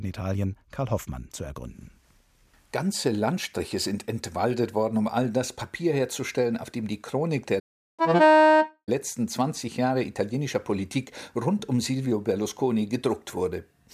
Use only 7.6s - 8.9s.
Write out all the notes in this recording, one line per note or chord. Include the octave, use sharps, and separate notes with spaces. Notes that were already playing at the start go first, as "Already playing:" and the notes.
E4
E3
F3
D#4